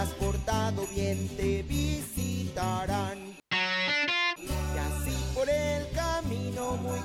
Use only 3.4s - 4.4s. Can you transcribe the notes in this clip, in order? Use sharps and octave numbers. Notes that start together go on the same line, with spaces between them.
F#3
D4
F4